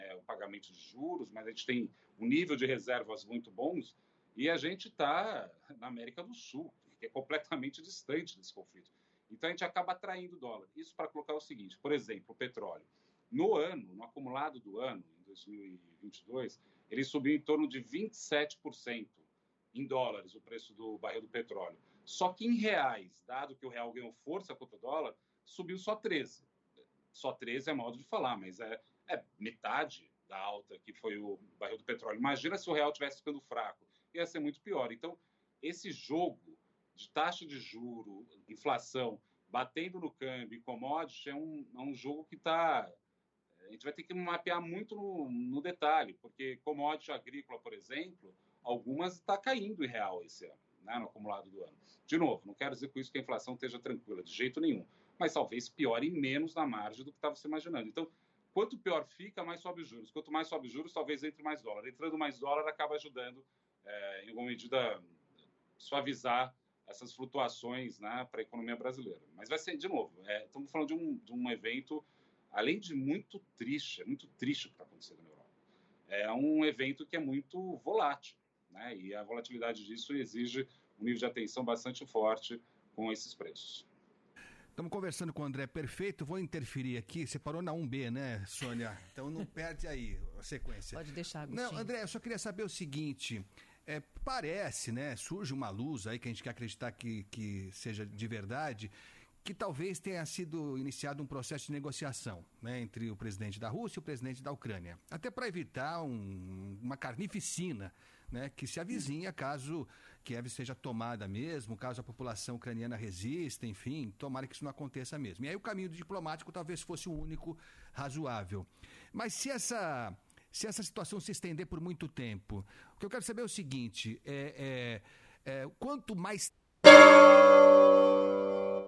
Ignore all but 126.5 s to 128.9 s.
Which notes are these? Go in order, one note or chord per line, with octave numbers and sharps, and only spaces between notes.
G2 D4 C#5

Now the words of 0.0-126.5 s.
é, o pagamento de juros, mas a gente tem um nível de reservas muito bons, e a gente está na América do Sul, que é completamente distante desse conflito. Então, a gente acaba atraindo dólar. Isso para colocar o seguinte: por exemplo, o petróleo. No ano, no acumulado do ano, em 2022, ele subiu em torno de 27% em dólares o preço do barril do petróleo. Só que em reais, dado que o real ganhou força contra o dólar, subiu só 13. Só 13 é modo de falar, mas é, é metade da alta que foi o barril do petróleo. Imagina se o real tivesse ficando fraco, ia ser muito pior. Então, esse jogo de taxa de juro, inflação, batendo no câmbio commodity é um, é um jogo que está a gente vai ter que mapear muito no, no detalhe, porque commodity agrícola, por exemplo, algumas está caindo em real esse ano, né, no acumulado do ano. De novo, não quero dizer com isso que a inflação esteja tranquila, de jeito nenhum, mas talvez piore menos na margem do que estava se imaginando. Então, quanto pior fica, mais sobe os juros. Quanto mais sobe os juros, talvez entre mais dólar. Entrando mais dólar, acaba ajudando, é, em alguma medida, suavizar essas flutuações né, para a economia brasileira. Mas vai ser, de novo, é, estamos falando de um, de um evento além de muito triste, é muito triste o que está acontecendo na Europa. É um evento que é muito volátil, né? E a volatilidade disso exige um nível de atenção bastante forte com esses preços. Estamos conversando com o André Perfeito. Vou interferir aqui. Você parou na 1B, né, Sônia? Então não perde aí a sequência. Pode deixar, Agostinho. Não, André, eu só queria saber o seguinte. É, parece, né? Surge uma luz aí que a gente quer acreditar que, que seja de verdade, que talvez tenha sido iniciado um processo de negociação né, entre o presidente da Rússia e o presidente da Ucrânia, até para evitar um, uma carnificina né, que se avizinha caso Kiev seja tomada mesmo, caso a população ucraniana resista, enfim, tomara que isso não aconteça mesmo. E aí o caminho diplomático talvez fosse o único razoável. Mas se essa se essa situação se estender por muito tempo, o que eu quero saber é o seguinte: é, é é, quanto mais